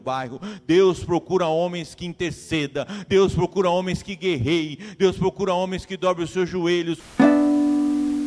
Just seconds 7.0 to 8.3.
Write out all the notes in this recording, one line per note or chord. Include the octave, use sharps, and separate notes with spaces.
B3 D4 E5